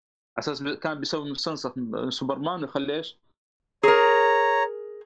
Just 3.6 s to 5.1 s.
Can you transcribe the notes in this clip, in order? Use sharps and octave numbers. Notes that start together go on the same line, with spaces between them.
G#4 A#4 C#5 A#5